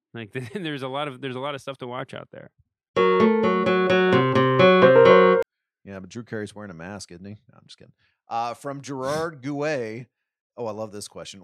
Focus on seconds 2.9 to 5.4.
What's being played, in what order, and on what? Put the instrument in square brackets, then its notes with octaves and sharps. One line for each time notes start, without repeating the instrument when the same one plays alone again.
[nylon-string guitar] F#3 [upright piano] A#4
[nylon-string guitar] A3
F#3
F#3
F#3
C3
C3
F#3
[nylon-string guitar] C3 [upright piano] C5
[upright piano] A#4
[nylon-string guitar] F#3 [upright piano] C5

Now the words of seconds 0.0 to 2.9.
Like, there's a lot of there's a lot of stuff to watch out there.